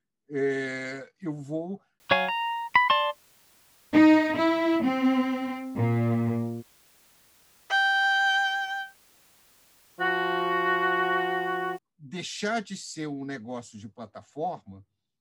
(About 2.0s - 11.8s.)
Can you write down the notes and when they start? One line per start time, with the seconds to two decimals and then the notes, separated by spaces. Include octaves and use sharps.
2.11 F#3 C#5 F5 G#5
2.28 A#5
2.76 B5
2.90 D5 A5 C6
3.94 D#4
4.37 E4
4.85 C4
5.77 A#2
7.70 G5
10.00 F3 F#4